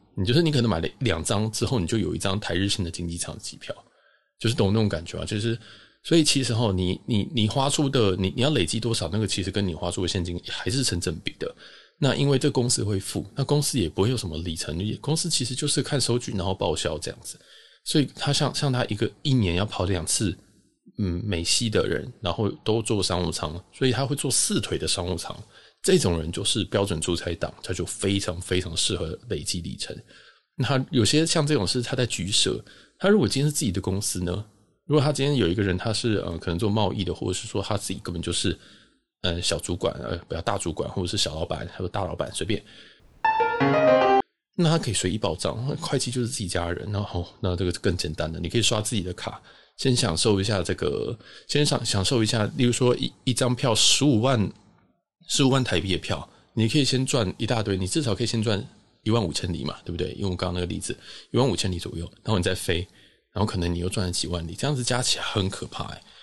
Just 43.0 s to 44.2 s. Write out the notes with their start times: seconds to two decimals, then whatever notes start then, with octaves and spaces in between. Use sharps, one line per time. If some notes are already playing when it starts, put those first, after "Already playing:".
43.25 A5
43.40 A#4
43.60 C#3
43.74 D#5
43.87 C4
44.01 G4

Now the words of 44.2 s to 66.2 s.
那他可以随意报账，会计就是自己家人，然后那这个更简单的，你可以刷自己的卡，先享受一下这个，先享享受一下，例如说一一张票十五万，十五万台币的票，你可以先赚一大堆，你至少可以先赚一万五千里嘛，对不对？用我刚刚那个例子，一万五千里左右，然后你再飞，然后可能你又赚了几万里，这样子加起来很可怕哎。